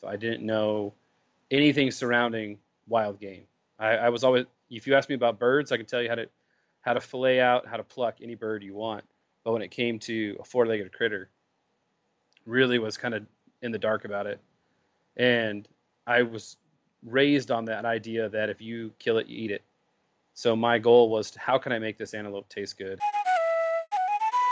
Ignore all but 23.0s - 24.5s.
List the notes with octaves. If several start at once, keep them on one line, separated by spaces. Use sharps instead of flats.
G#5
G#5
F#5
E5
G#5
F#5
G#5
A5
B5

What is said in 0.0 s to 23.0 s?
I didn't know anything surrounding wild game. I, I was always if you ask me about birds, I can tell you how to how to fillet out, how to pluck any bird you want. But when it came to a four-legged critter, really was kind of in the dark about it. And I was raised on that idea that if you kill it, you eat it. So my goal was to, how can I make this antelope taste good?